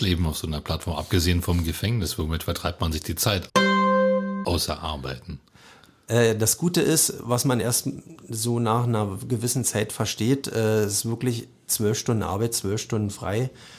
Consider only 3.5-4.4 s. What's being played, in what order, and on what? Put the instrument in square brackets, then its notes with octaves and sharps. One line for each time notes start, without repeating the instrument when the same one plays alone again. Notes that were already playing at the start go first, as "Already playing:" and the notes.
[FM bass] G3 [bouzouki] C5